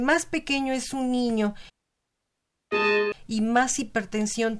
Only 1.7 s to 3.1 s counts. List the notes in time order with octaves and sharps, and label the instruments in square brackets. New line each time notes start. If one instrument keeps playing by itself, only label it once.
[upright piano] G#3 [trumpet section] D#5 G#5 A5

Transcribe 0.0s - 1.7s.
más pequeño es un niño